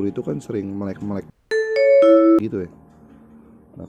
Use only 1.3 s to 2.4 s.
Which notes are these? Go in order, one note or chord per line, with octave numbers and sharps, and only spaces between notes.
A4
C#5
E4